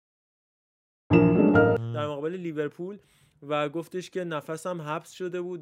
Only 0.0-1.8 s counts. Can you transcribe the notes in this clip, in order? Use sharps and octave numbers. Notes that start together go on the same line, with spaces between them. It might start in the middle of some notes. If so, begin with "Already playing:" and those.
A#1 E3 F3 A#4 E7
F#3 G#3 A3 C#4 D4
A1 A#4 D#5 F5 F6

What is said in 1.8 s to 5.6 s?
در مقابل لیورپول و گفتش که نفسم حبس شده بود.